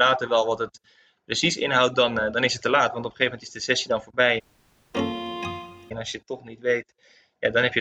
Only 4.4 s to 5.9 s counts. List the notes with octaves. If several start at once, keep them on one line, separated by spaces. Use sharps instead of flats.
A#3 C#4 F4 A4
G#5 D#6